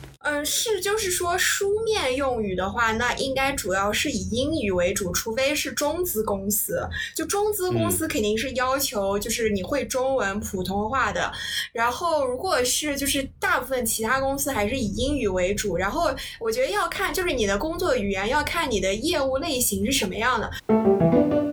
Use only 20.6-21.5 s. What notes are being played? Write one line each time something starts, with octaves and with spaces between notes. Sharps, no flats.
A3 A4
G3 G4
E3 E4
B3
D4
D4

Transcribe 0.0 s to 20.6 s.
嗯，是，就是说书面用语的话，那应该主要是以英语为主，除非是中资公司。就中资公司肯定是要求就是你会中文、普通话的。然后如果是就是大部分其他公司还是以英语为主。然后我觉得要看就是你的工作语言，要看你的业务类型是什么样的。